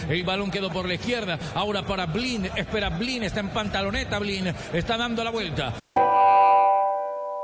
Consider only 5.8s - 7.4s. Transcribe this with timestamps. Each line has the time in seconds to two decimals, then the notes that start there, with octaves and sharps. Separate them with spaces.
5.96 B4 D5 G5 B5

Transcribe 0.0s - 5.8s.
El balón quedó por la izquierda. Ahora para Blin, espera Blin, está en pantaloneta Blin. Está dando la vuelta.